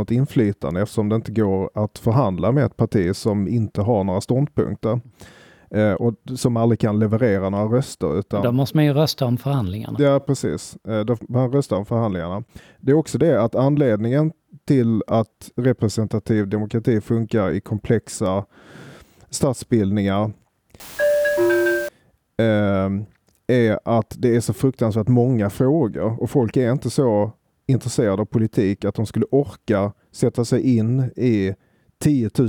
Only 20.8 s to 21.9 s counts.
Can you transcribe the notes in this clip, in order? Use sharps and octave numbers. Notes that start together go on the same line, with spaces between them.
D5 G#6
G#6
F4
G6
G6